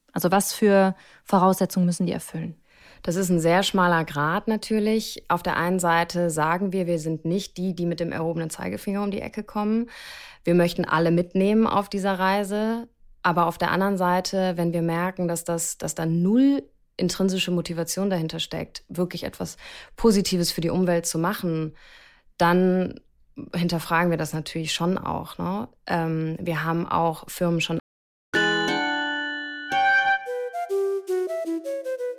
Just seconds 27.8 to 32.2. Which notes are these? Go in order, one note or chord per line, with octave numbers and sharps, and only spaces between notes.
E3 G#3 B4 F#6 A6 F#7
D4 F#5 G5
C#5 G5
B4
F5
G4
F#4
E5
E4
C#5
C5
B4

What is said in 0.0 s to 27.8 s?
Also was für Voraussetzungen müssen die erfüllen? Das ist ein sehr schmaler Grad natürlich. Auf der einen Seite sagen wir, wir sind nicht die, die mit dem erhobenen Zeigefinger um die Ecke kommen. Wir möchten alle mitnehmen auf dieser Reise. Aber auf der anderen Seite, wenn wir merken, dass das, dass da null intrinsische Motivation dahinter steckt, wirklich etwas Positives für die Umwelt zu machen, dann hinterfragen wir das natürlich schon auch. Ne? Ähm, wir haben auch Firmen schon